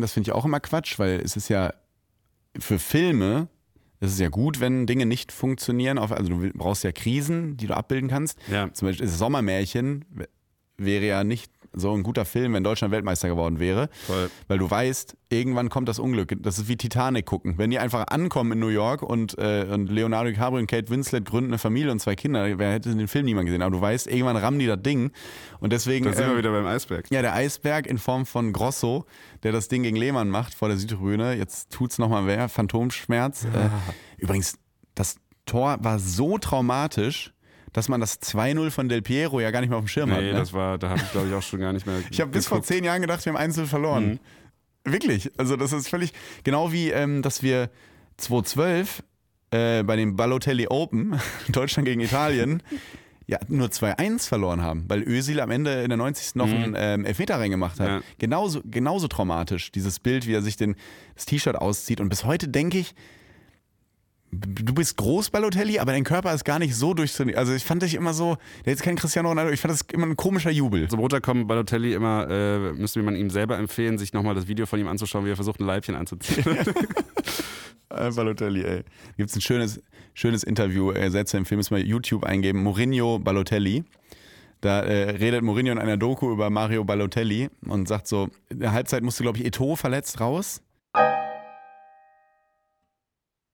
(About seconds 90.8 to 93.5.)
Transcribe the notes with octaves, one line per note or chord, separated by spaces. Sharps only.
D#5 G5 G#5 D#6